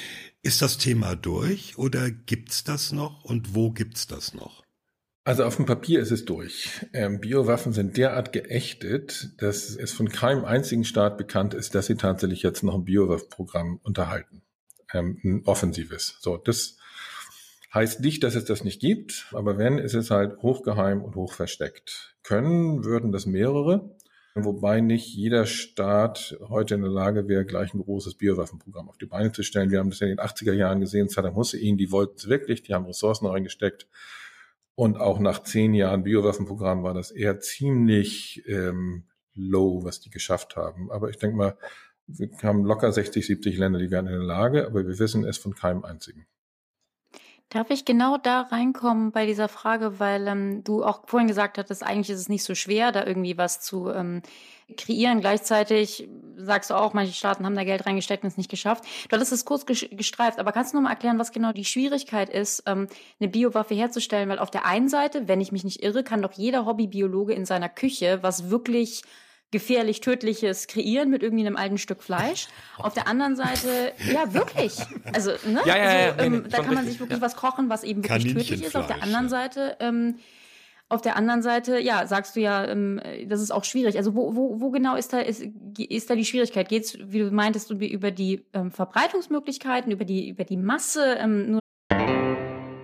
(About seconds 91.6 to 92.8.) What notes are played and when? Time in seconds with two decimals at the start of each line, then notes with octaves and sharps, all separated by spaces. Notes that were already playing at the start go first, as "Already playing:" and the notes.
91.91 G2
91.99 A2
92.08 C3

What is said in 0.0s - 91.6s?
Ist das Thema durch oder gibt's das noch und wo gibt's das noch? Also auf dem Papier ist es durch. Ähm, Biowaffen sind derart geächtet, dass es von keinem einzigen Staat bekannt ist, dass sie tatsächlich jetzt noch ein Biowaffenprogramm unterhalten ähm, ein offensives. So, das heißt nicht, dass es das nicht gibt, aber wenn, ist es halt hochgeheim und hochversteckt. Können würden das mehrere, wobei nicht jeder Staat heute in der Lage wäre, gleich ein großes Biowaffenprogramm auf die Beine zu stellen. Wir haben das in den 80er Jahren gesehen, Saddam Hussein, die wollten es wirklich, die haben Ressourcen reingesteckt. Und auch nach zehn Jahren Biowaffenprogramm war das eher ziemlich ähm, low, was die geschafft haben. Aber ich denke mal, wir haben locker 60, 70 Länder, die wären in der Lage, aber wir wissen es von keinem einzigen. Darf ich genau da reinkommen bei dieser Frage, weil ähm, du auch vorhin gesagt hattest, eigentlich ist es nicht so schwer, da irgendwie was zu ähm, kreieren. Gleichzeitig sagst du auch, manche Staaten haben da Geld reingesteckt und es nicht geschafft. Du hattest es kurz gestreift, aber kannst du noch mal erklären, was genau die Schwierigkeit ist, ähm, eine Biowaffe herzustellen? Weil auf der einen Seite, wenn ich mich nicht irre, kann doch jeder Hobbybiologe in seiner Küche was wirklich gefährlich Tödliches kreieren mit irgendwie einem alten Stück Fleisch. Auf der anderen Seite, ja, wirklich. Also, ne? Ja, ja, also, ja, ähm, nee, da kann man richtig, sich wirklich was kochen, was eben wirklich tödlich ist. Auf der anderen Seite, ähm, auf der anderen Seite, ja, sagst du ja, ähm, das ist auch schwierig. Also wo, wo, wo genau ist da ist, ist da die Schwierigkeit? Geht's, wie du meintest, über die ähm, Verbreitungsmöglichkeiten, über die über die Masse, ähm, nur